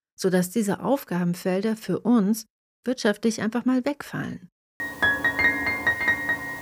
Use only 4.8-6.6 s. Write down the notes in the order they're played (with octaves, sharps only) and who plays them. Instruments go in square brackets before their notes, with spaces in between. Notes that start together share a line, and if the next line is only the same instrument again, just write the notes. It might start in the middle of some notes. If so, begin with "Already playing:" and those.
Already playing: [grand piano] A#6
G#6
A#6
C7
A#6
C7
A#6
C7
A#6
A#6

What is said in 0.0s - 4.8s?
sodass diese Aufgabenfelder für uns wirtschaftlich einfach mal wegfallen.